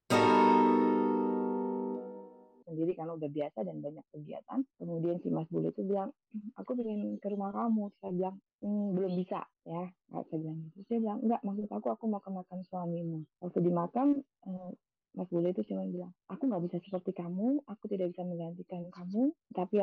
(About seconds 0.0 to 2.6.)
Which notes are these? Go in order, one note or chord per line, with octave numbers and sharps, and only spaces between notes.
G3 B3 D#4 F#4 A4 A#4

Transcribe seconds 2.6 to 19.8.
sendiri karena udah biasa dan banyak kegiatan kemudian si Mas Bule itu bilang aku ingin ke rumah kamu saya bilang hmm, belum bisa ya saya bilang gitu saya bilang enggak maksud aku aku mau ke makam suamimu waktu di makam uh, Mas Bule itu cuma bilang, aku nggak bisa seperti kamu, aku tidak bisa menggantikan kamu, tapi